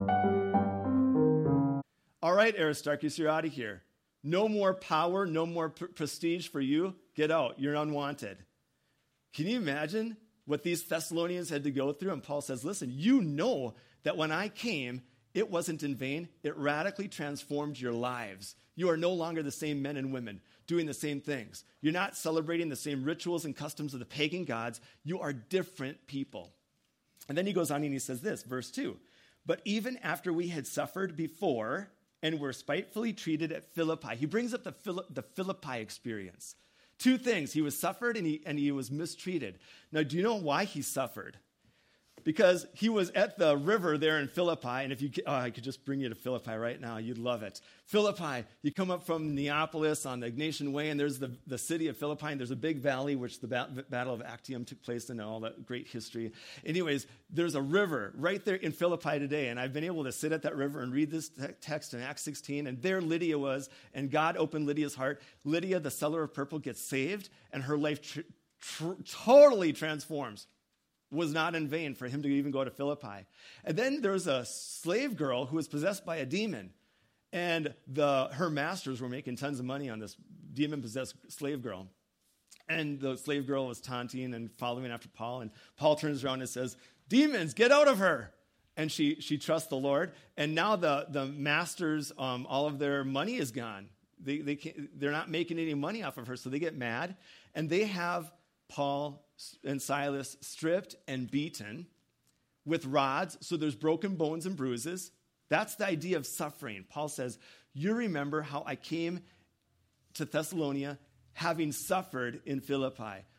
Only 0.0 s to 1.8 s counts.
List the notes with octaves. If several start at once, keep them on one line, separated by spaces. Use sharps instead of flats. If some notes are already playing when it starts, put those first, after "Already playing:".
Already playing: G2
F#5
G3
G2 G5
C4
D#3
C#3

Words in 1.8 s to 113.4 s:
All right, Aristarchus, you're out of here. No more power, no more pr- prestige for you. Get out. You're unwanted. Can you imagine what these Thessalonians had to go through? And Paul says, Listen, you know that when I came, it wasn't in vain. It radically transformed your lives. You are no longer the same men and women doing the same things. You're not celebrating the same rituals and customs of the pagan gods. You are different people. And then he goes on and he says this, verse 2 But even after we had suffered before and were spitefully treated at Philippi. He brings up the, the Philippi experience. Two things he was suffered and he, and he was mistreated. Now, do you know why he suffered? Because he was at the river there in Philippi. And if you, oh, I could just bring you to Philippi right now, you'd love it. Philippi, you come up from Neapolis on the Egnatian Way, and there's the, the city of Philippi, and there's a big valley, which the ba- Battle of Actium took place in, and all that great history. Anyways, there's a river right there in Philippi today, and I've been able to sit at that river and read this te- text in Acts 16, and there Lydia was, and God opened Lydia's heart. Lydia, the seller of purple, gets saved, and her life tr- tr- totally transforms was not in vain for him to even go to Philippi. And then there's a slave girl who was possessed by a demon. And the, her masters were making tons of money on this demon possessed slave girl. And the slave girl was taunting and following after Paul. And Paul turns around and says, Demons, get out of her. And she, she trusts the Lord. And now the, the masters, um, all of their money is gone. They, they they're not making any money off of her, so they get mad. And they have Paul and Silas stripped and beaten with rods, so there's broken bones and bruises. That's the idea of suffering. Paul says, You remember how I came to Thessalonica having suffered in Philippi.